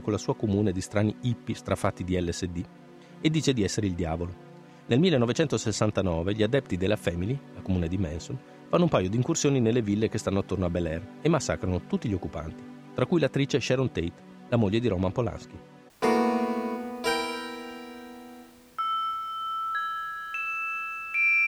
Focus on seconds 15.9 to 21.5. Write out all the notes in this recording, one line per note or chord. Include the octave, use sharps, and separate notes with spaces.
A2 A#3 B3 F#4
E4 A#4 G5
E6
G#6
E7
D7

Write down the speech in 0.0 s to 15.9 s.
con la sua comune di strani hippie strafatti di LSD e dice di essere il diavolo Nel 1969 gli adepti della Family, la comune di Manson, fanno un paio di incursioni nelle ville che stanno attorno a Bel Air e massacrano tutti gli occupanti, tra cui l'attrice Sharon Tate, la moglie di Roman Polanski.